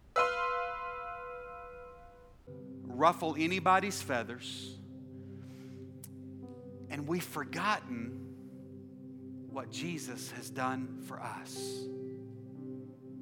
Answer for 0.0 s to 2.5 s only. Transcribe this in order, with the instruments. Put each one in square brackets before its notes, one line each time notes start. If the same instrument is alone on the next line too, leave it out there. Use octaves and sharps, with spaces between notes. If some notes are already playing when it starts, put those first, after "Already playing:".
[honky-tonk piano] B4 F5 C6 [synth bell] E6 F6 D#7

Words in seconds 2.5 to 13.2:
ruffle anybody's feathers. And we've forgotten what Jesus has done for us.